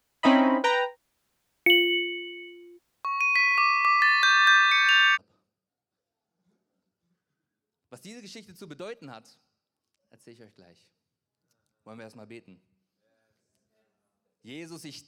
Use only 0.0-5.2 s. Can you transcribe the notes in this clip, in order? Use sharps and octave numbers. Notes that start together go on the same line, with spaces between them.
C4 C#4 D#4 E4 D#5 B5
B4 G5 A#5
F4 C#7 F#7
C#6
D#7
B6
D6
D6
A6
G6
G6
C#7
F7